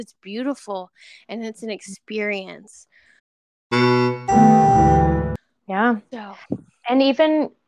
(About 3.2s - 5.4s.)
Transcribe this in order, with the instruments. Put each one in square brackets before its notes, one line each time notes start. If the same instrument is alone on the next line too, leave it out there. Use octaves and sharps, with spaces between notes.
[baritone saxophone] B2
[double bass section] D#3 A3 B3 [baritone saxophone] G4
[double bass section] D2 G#2 E3